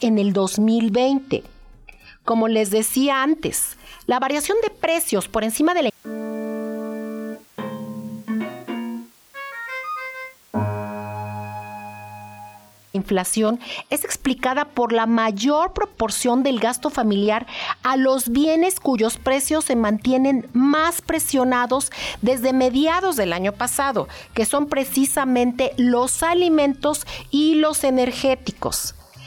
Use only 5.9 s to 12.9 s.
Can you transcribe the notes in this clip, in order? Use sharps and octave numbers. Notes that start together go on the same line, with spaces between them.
A3 D4
D2 A2 G#3 A#4 C5
A3
C2 B2 F4 F#4 D#5 F#5
A#3 B3 F4 A#4
C#5
A#4
C5
D#6
C5
C5
G#2 G#5